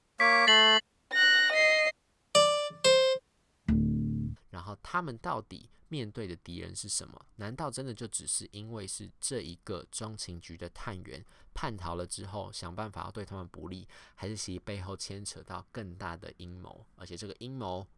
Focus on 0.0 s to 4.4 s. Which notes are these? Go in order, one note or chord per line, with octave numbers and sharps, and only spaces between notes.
A#3 C#5 D6 B6
A3 A6 C7 F#7
F#6 A#6
D#5 C7
D5
C5
D1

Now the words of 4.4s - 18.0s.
然后他们到底面对的敌人是什么？难道真的就只是因为是这一个中情局的探员叛逃了之后，想办法要对他们不利，还是其背后牵扯到更大的阴谋？而且这个阴谋。